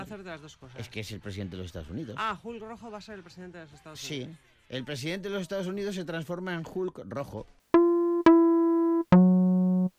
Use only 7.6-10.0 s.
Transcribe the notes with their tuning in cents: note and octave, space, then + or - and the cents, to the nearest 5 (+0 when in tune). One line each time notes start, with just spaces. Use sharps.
F4 -30
E4 +20
F#3 -15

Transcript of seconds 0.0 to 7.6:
Va a hacer de las dos cosas. Es que es el presidente de los Estados Unidos. Ah, Hulk Rojo va a ser el presidente de los Estados sí. El presidente de los Estados Unidos se transforma en Hulk rojo.